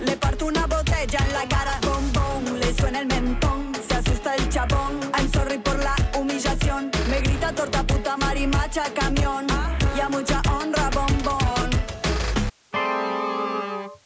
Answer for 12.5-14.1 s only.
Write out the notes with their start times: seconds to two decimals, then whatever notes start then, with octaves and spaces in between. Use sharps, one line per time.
12.74 G3 A3 C4 G#4 D5 C6